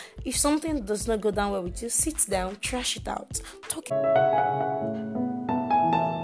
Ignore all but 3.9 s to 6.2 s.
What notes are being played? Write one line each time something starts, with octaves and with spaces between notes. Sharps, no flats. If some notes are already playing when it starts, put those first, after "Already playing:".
Already playing: C#3 G#3 C#5 E5
E5
C#3 F#5
G#5
F#5
C#3
F#5
A2
B3
B3 A5
G#5
E3
A5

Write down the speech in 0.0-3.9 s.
if something does not go down well with you, sit down, trash it out, talk